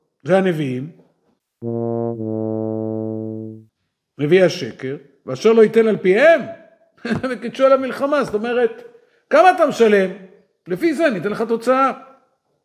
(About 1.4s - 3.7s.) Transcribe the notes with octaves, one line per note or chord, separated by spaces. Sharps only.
A#2
A2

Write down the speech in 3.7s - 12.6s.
נביאי השקר, ואשר לא ייתן על פיהם, וקידשו על המלחמה, זאת אומרת, כמה אתה משלם? לפי זה ניתן לך תוצאה.